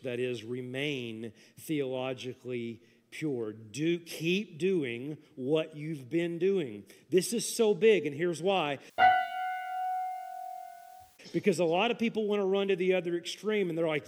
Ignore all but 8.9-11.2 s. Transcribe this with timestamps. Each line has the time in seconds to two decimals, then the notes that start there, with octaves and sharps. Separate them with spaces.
8.98 F5 F#5 F6 F#6 B6